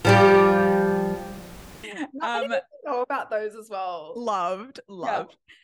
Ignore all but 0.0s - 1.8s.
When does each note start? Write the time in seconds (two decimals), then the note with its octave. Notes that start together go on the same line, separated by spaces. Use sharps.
0.05 F3 G3 G4